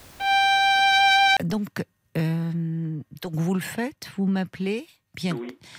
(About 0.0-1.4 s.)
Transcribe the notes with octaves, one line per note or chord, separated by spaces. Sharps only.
G5